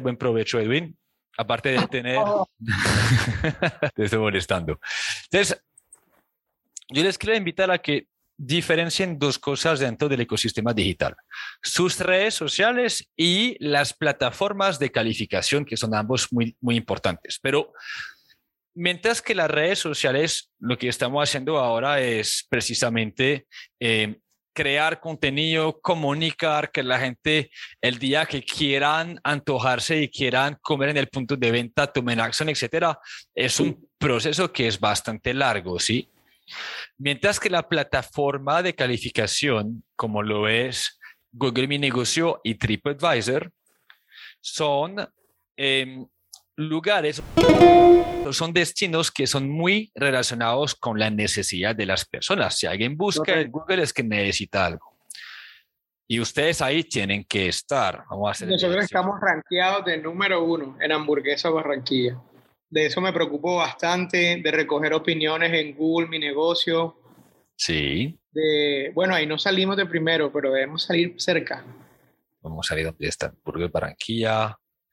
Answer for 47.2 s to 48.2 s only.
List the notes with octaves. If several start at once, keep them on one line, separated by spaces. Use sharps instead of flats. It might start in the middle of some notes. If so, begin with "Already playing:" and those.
E4
B4
D#4
B3
F4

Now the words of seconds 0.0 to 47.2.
buen provecho, Edwin, aparte de tener... Te estoy molestando. Entonces, yo les quiero invitar a que diferencien dos cosas dentro del ecosistema digital. Sus redes sociales y las plataformas de calificación, que son ambos muy, muy importantes. Pero mientras que las redes sociales, lo que estamos haciendo ahora es precisamente eh, crear contenido, comunicar, que la gente el día que quieran antojarse y quieran comer en el punto de venta, tomen acción, etcétera, es un proceso que es bastante largo, ¿sí? Mientras que la plataforma de calificación, como lo es Google Mi Negocio y TripAdvisor, son em, lugares